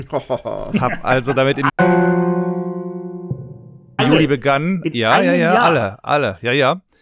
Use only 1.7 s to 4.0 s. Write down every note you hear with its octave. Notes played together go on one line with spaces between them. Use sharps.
F3 F#3 C5 F#5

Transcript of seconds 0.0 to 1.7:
Hab also damit im.